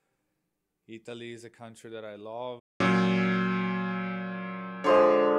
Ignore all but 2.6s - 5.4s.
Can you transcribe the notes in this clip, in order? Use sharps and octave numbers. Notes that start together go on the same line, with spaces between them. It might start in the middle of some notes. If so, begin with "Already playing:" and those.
A#2 F#3 C#4
D3 F3 G#3 C#5 C6